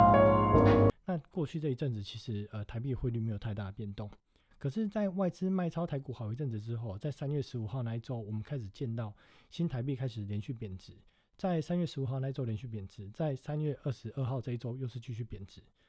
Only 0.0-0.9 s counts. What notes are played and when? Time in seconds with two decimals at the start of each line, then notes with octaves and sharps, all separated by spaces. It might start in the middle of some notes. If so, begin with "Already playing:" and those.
Already playing: A#1 G#2 F3 G#3 F5 C6
0.14 C#5
0.53 G#1 G2 D#3 A#3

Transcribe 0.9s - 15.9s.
那过去这一阵子其实呃台币汇率没有太大的变动。可是，在外资卖超台股好一阵子之后，在三月十五号那一周，我们开始见到新台币开始连续贬值。在三月十五号那一周连续贬值，在三月二十二号这一周又是继续贬值。